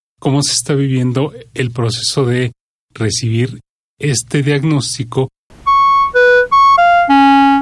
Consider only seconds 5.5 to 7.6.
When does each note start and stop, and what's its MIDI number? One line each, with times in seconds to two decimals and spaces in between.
5.67 6.05 85
6.15 6.40 71
6.52 6.75 85
6.78 7.03 77
7.09 7.58 61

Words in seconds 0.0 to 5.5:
cómo se está viviendo el proceso de recibir este diagnóstico